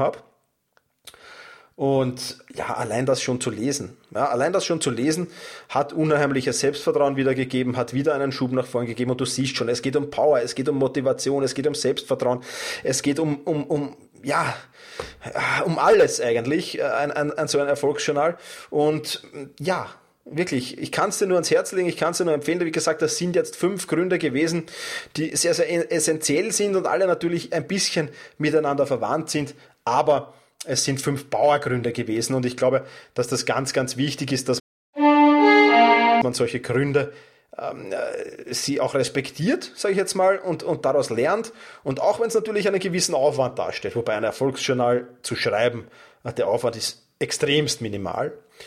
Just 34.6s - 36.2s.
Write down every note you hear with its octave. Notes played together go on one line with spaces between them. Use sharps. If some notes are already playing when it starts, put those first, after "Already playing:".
D4
G#4
A#3